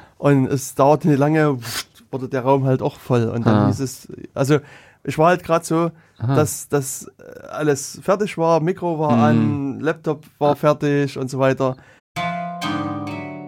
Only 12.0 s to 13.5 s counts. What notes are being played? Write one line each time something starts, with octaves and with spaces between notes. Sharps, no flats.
F3 B4 E5 F5 B5
G#2 D3 G3 B3 G5 C6
F#3 E5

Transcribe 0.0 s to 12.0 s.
und es dauerte nicht lange, wurde der Raum halt auch voll. Und dann Ah. hieß es, also ich war halt gerade so, Aha. dass das äh, alles fertig war, Mikro war Mhm. an, Laptop war fertig und so weiter.